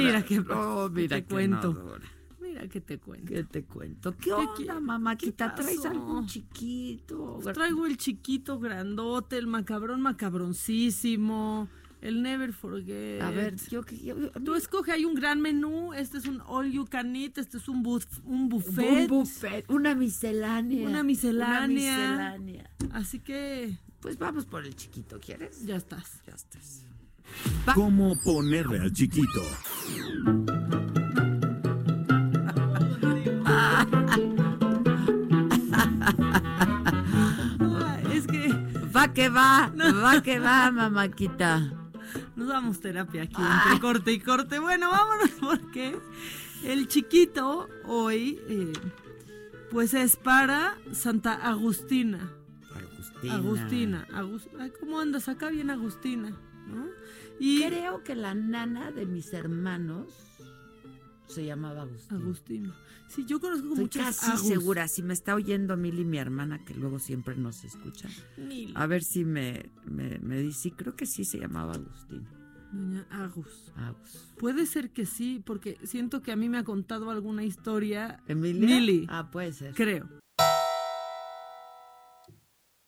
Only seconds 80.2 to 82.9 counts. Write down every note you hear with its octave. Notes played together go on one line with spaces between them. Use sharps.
B4 E5 F#5 G5 A#5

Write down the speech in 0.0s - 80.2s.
Mira que, mira te cuento. Mira que te cuento. ¿Qué te cuento? ¿Qué, onda, mamáquita? ¿Traes algún chiquito? Pues traigo el chiquito grandote, el macabrón macabroncísimo. El Never Forget. A ver, yo, tú escoge, hay un gran menú, este es un all you can eat, este es un, un buffet. Un buffet, una miscelánea. Una miscelánea. Una miscelánea. Así que... Pues vamos por el chiquito, ¿quieres? Ya estás. Ya estás. ¿Cómo ponerle al chiquito? es que... Va que va, va que va, mamáquita. Nos damos terapia aquí entre corte y corte. Bueno, vámonos porque el chiquito hoy, eh, pues es para Santa Agustina. Agustina. Agustina. ¿Cómo andas acá? Bien, Agustina. ¿no? Y creo que la nana de mis hermanos se llamaba Agustina. Agustina. Sí, yo conozco Estoy muchas casi segura. Si me está oyendo Mili, mi hermana, que luego siempre nos escucha. A ver si me, me, dice. creo que sí se llamaba Agustín. Doña Agus. Agus. Puede ser que sí, porque siento que a mí me ha contado alguna historia. ¿Emilia? Mili. Ah, puede ser. Creo.